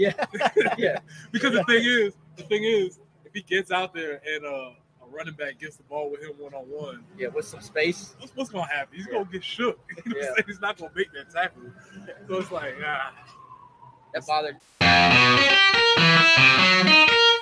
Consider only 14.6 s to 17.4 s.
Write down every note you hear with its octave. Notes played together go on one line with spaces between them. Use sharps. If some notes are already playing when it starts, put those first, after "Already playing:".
F2
B2
C#4
G4
A#4
E3
E4
C3
F#3
D#4
A#4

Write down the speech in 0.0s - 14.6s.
Yeah, yeah, because the thing is, the thing is, if he gets out there and uh, a running back gets the ball with him one on one, yeah. With some space. what's, what's gonna happen? He's gonna get shook. You know Yeah. He's not gonna make that tackle. So it's like, ah, That bothers.